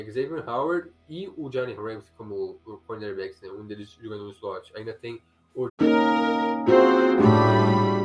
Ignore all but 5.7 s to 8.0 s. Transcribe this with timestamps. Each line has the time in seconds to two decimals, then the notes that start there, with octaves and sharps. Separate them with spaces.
5.81 A#3 C#4 D#4 A#4
6.68 C4 F4 F#4 G#4 C5
7.19 A2 G3 A3 D4 G4 B5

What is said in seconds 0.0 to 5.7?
Xavier Howard e o Jalen Ramsey como cornerbacks, né? Um deles jogando no slot. Ainda tem o